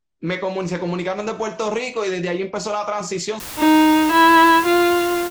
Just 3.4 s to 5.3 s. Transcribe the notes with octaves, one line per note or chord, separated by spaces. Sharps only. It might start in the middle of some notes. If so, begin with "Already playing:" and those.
D#4
E4
F4